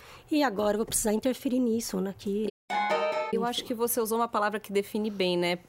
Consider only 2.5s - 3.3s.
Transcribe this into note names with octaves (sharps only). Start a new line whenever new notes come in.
F#5 G#5 A5 C6
A4 A#4 D#5 G5
A4 D#5 A5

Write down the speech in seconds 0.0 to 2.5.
e agora eu vou precisar interferir nisso ou naquilo.